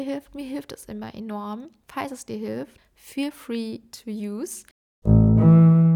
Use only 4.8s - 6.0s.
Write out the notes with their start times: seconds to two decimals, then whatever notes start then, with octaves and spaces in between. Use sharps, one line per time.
5.05 A1
5.39 E3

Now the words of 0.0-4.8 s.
hilft, mir hilft es immer enorm. Falls es dir hilft, feel free to use.